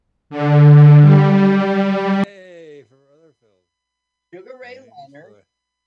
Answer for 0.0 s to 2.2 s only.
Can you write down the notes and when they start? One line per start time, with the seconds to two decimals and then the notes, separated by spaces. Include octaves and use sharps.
0.30 D3
1.01 G3